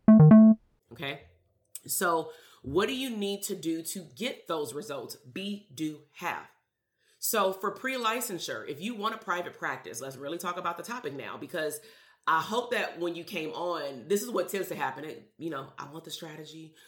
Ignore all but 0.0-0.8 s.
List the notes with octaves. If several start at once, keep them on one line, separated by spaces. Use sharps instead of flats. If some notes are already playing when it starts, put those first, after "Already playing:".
A3
D#3
A3